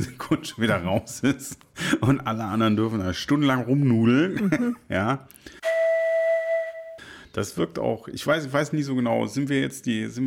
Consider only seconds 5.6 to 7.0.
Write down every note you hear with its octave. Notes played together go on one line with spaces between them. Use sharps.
E5